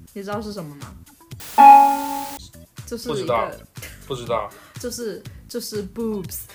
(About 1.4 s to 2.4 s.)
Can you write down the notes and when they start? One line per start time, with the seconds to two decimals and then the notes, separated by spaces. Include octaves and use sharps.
1.58 C#4 G#5 A5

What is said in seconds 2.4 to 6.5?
就是一不知道个 不知道，就是就是 boobs，